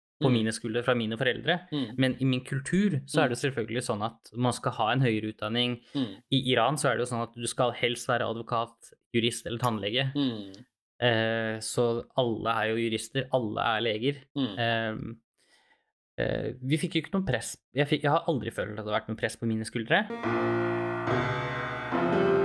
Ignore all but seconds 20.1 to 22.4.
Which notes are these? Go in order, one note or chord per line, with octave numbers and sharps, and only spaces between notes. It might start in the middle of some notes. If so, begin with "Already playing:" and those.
Already playing: A#3
A#1 A#2 F3
C#2 B2
F1 F2 C#3 F3
G3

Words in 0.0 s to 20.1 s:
på Mm. mine skuldre fra mine foreldre. Mm. Men i min kultur så er det selvfølgelig sånn at man skal ha en høyere utdanning. Mm. I Iran så er det jo sånn at du skal helst være advokat, jurist eller tannlege. Mm. Eh, så alle er jo jurister, alle er leger. Mm. Eh, vi fikk jo ikke noe press. Jeg, fikk, jeg har aldri følt at det har vært noe press på mine skuldre.